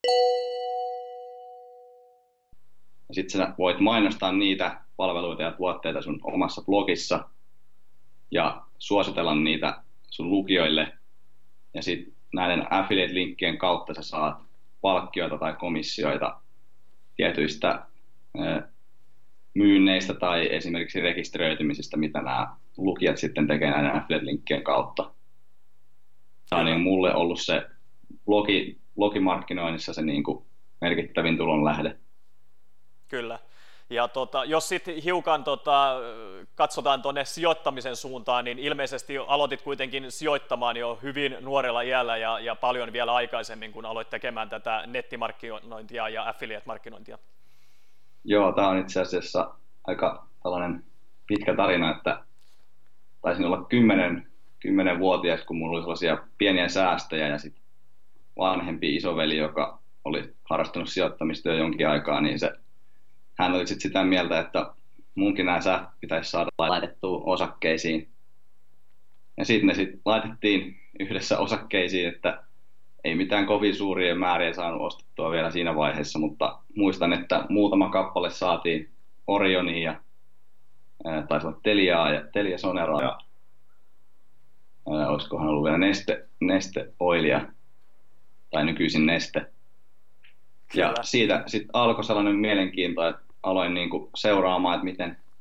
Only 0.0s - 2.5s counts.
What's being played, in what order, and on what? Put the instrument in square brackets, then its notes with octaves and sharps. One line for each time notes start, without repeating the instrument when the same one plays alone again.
[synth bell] B4 F#5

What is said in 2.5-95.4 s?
Ja sitten sä voit mainostaa niitä palveluita ja tuotteita sun omassa blogissa ja suositella niitä sun lukijoille. Ja sitten näiden affiliate-linkkien kautta sä saat palkkioita tai komissioita tietyistä myynneistä tai esimerkiksi rekisteröitymisistä, mitä nämä lukijat sitten tekee näiden affiliate-linkkien kautta. Tämä on niin mulle ollut se blogi, blogimarkkinoinnissa se niin kuin merkittävin tulon lähde. Kyllä. Ja tota, jos sitten hiukan tota, katsotaan tuonne sijoittamisen suuntaan, niin ilmeisesti aloitit kuitenkin sijoittamaan jo hyvin nuorella iällä ja, ja paljon vielä aikaisemmin, kun aloit tekemään tätä nettimarkkinointia ja affiliate-markkinointia. Joo, tämä on itse asiassa aika tällainen pitkä tarina, että taisin olla kymmenen 10-vuotias, kun mulla oli sellaisia pieniä säästöjä ja sitten vanhempi isoveli, joka oli harrastanut sijoittamista jo jonkin aikaa, niin se, hän oli sitten sitä mieltä, että munkin nämä sähköt pitäisi saada laitettua osakkeisiin. Ja sitten ne sitten laitettiin yhdessä osakkeisiin, että ei mitään kovin suuria määriä saanut ostettua vielä siinä vaiheessa, mutta muistan, että muutama kappale saatiin Orioniin ja taisi olla Teliaa ja Telia Soneraa ja ää, olisikohan ollut vielä neste, neste oilia, tai nykyisin neste. Kyllä. Ja siitä sitten alkoi sellainen mielenkiinto, että aloin niinku seuraamaan, että miten,